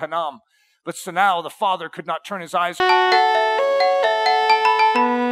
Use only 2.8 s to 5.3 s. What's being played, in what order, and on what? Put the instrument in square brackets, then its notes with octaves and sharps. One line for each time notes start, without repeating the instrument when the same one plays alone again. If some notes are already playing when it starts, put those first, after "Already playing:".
Already playing: [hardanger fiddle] F#4
[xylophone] A5
[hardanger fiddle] A4 [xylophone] F#5
[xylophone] E5
[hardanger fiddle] C#5
[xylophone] F#5
[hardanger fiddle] A4 [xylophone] E5
[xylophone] F#5
A5
B5
A5
[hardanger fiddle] B3 [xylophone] B5